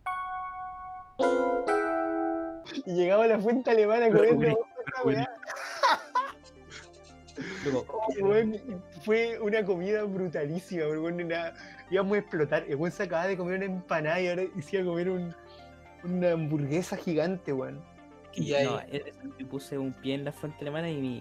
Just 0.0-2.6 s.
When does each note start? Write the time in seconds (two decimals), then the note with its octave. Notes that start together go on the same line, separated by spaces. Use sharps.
0.06 F#5 C#6
1.19 C4 C#4 F4 A4 B4 F5
1.67 E4 G#4 E5 F#5 G5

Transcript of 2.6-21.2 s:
Y llegaba a la fuente alemana comiendo esa weá. Oh, weón, fue una comida brutalísima, weón. Íbamos a explotar. El weón se acababa de comer una empanada y ahora a comer un- una hamburguesa gigante, weón. Y ahí, no, eh, eh, me puse un pie en la fuente alemana y mi,